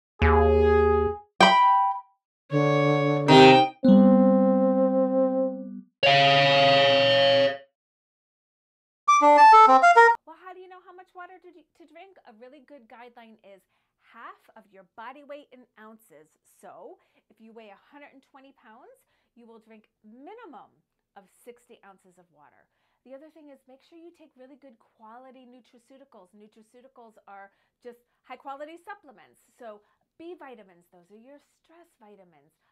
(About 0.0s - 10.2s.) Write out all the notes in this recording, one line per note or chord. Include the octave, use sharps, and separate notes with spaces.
D#2 G#4
G5 B5
D3 C#5
C3 D#3 G5
G3 B3 C4
C#5 F5
D6
D4
A5
A4
C4
F5
A#4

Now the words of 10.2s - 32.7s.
Well, how do you know how much water to, to drink? A really good guideline is half of your body weight in ounces. So if you weigh 120 pounds, you will drink minimum of 60 ounces of water. The other thing is make sure you take really good quality nutraceuticals. Nutraceuticals are just high quality supplements. So B vitamins, those are your stress vitamins.